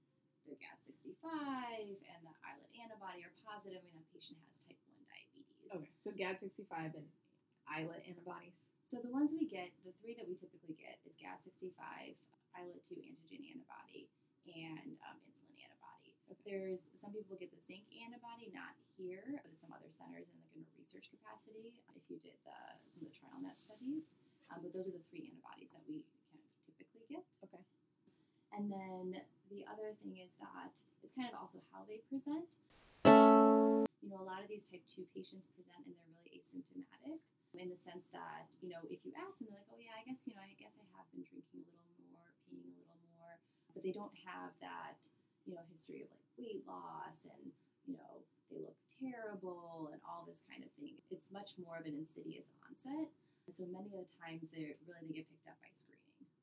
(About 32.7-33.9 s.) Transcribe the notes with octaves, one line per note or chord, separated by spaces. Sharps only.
A3 C#4 E5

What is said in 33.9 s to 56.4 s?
You know, a lot of these type 2 patients present and they're really asymptomatic in the sense that, you know, if you ask them, they're like, oh, yeah, I guess, you know, I guess I have been drinking a little more, peeing a little more, but they don't have that, you know, history of like weight loss and, you know, they look terrible and all this kind of thing. It's much more of an insidious onset. And so many of the times they really they get picked up by screening.